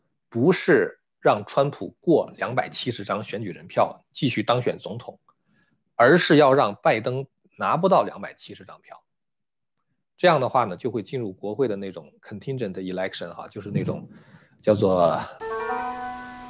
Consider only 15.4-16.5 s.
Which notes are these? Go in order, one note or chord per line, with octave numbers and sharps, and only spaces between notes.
A4
A3
A#4
B3
B4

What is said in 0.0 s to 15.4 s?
不是让川普过两百七十张选举人票继续当选总统，而是要让拜登拿不到两百七十张票。这样的话呢，就会进入国会的那种 contingent election 哈，就是那种 叫做